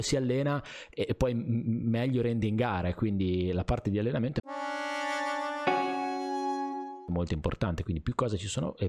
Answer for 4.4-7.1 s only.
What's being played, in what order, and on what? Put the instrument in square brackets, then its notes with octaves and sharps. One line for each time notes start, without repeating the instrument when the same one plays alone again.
[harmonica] C#4 D4
[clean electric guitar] C#4 F#4 [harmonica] G#5